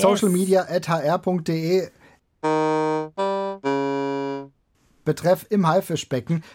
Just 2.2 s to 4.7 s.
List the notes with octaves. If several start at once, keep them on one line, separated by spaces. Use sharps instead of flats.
D#3
G3
C#3